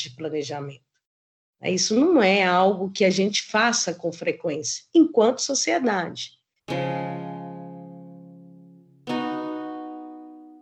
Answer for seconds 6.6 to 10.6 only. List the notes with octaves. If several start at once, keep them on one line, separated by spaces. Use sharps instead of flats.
C#3 F3 G#3
B3 D#4 F#4